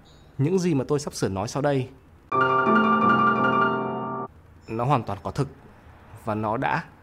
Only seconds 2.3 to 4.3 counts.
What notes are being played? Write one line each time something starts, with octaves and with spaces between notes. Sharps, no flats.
C3 D6
F6
D6
F6
A3 D6
F6
D6
F6
C2 D6
F6
D6
F6
C3 D6
F6
D6
F6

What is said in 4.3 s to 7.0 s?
nó hoàn toàn có thực và nó đã